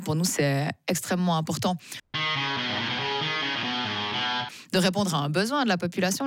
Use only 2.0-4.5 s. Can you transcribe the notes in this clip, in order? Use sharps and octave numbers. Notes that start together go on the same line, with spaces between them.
D#3
C#3
B2
G#2
A#2
B2
C#3
D#3
C#3
A#2
B2
G#2
B2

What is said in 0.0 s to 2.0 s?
Pour nous, c'est extrêmement important